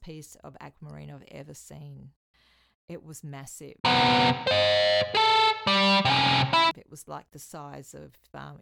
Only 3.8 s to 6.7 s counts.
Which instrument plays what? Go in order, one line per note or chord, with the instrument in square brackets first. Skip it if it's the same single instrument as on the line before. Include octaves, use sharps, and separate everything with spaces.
[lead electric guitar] C3 B3
C5 D#5
G#4 A4
G3
C3 C#4
E4